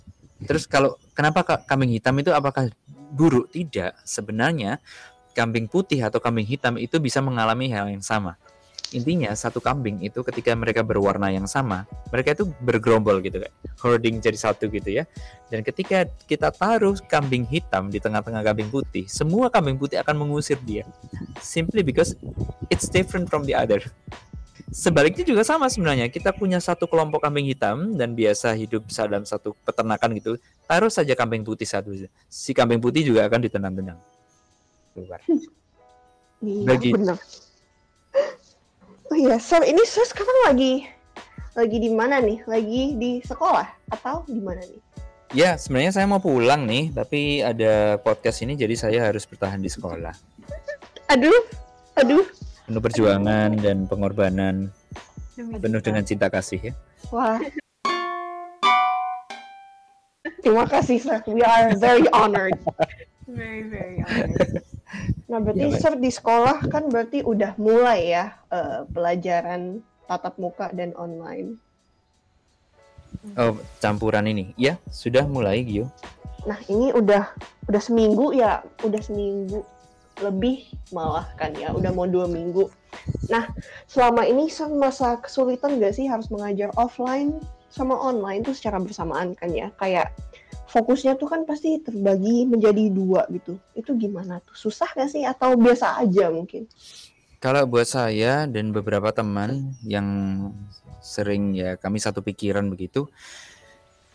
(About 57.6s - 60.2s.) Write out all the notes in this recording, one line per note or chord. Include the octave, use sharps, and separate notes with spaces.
F4 C#6
F#5 B5 C6 D6
G5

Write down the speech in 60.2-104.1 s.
terima kasih Sir. We are very honored. very very honored. Nah, berarti Ya. Sir di sekolah kan berarti udah mulai ya eh, pelajaran tatap muka dan online. Oh, campuran ini. Ya, sudah mulai, Gio. Nah, ini udah udah seminggu ya, udah seminggu lebih malah kan ya, udah mau dua minggu. Nah, selama ini masa kesulitan gak sih harus mengajar offline sama online tuh secara bersamaan kan ya? Kayak fokusnya tuh kan pasti terbagi menjadi dua gitu. Itu gimana tuh? Susah gak sih atau biasa aja mungkin? Kalau buat saya dan beberapa teman yang sering ya kami satu pikiran begitu,